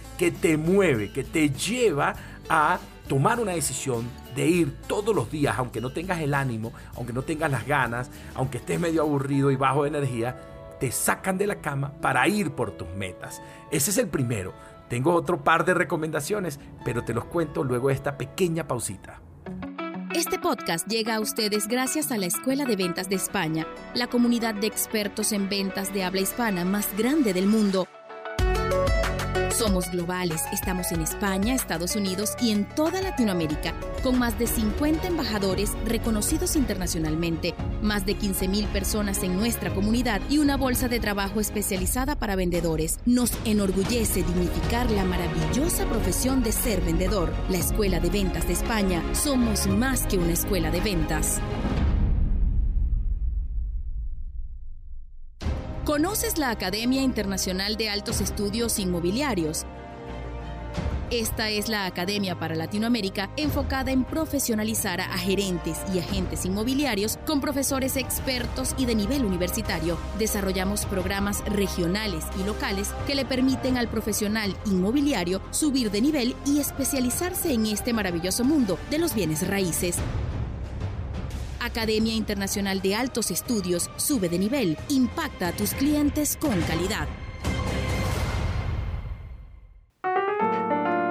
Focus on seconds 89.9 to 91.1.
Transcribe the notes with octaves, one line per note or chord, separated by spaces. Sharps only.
F#4
G4
G#4
A2 F#3 A#3 A4
D4
F4